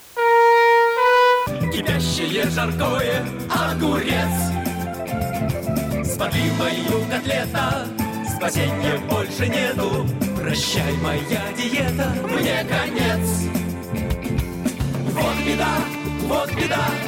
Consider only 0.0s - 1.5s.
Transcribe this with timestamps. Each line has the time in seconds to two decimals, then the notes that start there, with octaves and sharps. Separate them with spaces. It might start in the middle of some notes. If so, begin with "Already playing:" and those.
0.18 A#4
0.97 B4